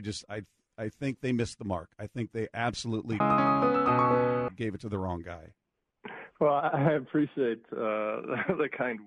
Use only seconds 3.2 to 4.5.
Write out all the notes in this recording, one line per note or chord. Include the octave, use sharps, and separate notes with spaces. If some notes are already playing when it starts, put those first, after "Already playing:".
Already playing: C#3 E3 G#3 D#6 E6
D#6
C#4
D#6
B3 D#6
E6
B2 D#6
C#6
B3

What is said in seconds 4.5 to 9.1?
gave it to the wrong guy. Well, I appreciate uh, the kind